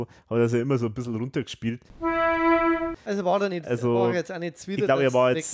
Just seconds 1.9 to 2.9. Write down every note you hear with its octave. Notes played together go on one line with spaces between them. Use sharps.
E4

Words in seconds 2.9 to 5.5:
Also war er nicht, Also, war jetzt auch nicht zwider, Ich glaube, er war jetzt,